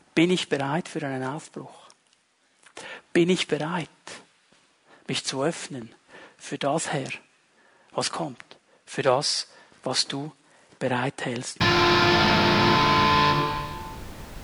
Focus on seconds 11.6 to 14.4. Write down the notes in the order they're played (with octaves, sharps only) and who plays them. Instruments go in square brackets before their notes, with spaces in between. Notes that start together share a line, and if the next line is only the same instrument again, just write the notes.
[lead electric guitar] D3 F4